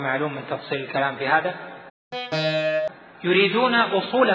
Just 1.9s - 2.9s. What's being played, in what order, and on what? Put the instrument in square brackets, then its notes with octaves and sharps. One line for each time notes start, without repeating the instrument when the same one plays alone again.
[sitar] B3
D#3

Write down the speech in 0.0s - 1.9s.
معلوم من تفصيل الكلام في هذا.